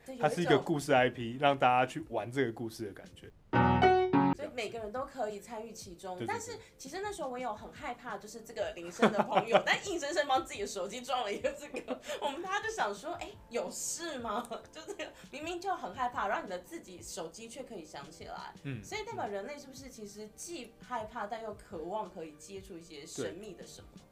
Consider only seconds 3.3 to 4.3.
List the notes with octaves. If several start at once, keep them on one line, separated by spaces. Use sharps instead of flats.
E2 B2 F#3
F#4 F#5
C#3 F#3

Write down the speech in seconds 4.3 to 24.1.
所以每个人都可以参与其中。但是其实那时候我有很害怕，就是这个铃声的朋友， 但硬生生帮自己的手机装了一个这个， 我们大家就想说，哎、欸，有事吗？就这个明明就很害怕，然后你的自己手机却可以响起来。嗯。所以代表人类是不是其实既害怕，但又渴望可以接触一些神秘的什么？